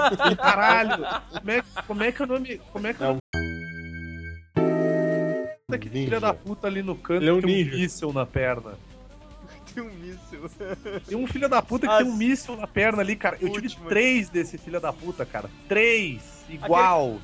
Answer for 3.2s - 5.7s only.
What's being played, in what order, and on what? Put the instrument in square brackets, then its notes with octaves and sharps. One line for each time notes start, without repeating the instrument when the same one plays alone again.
[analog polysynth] E2 G6 C#7
[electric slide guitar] E3 D#4 E4 [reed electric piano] C4 F#4 G4 [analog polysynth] A4 [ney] D#5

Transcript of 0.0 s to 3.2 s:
Caralho! Como é, como é que é o nome, como é que é o É nome